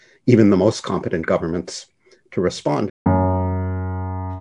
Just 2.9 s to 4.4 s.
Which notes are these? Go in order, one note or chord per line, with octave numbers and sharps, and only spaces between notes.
F#2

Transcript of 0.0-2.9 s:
even the most competent governments, to respond.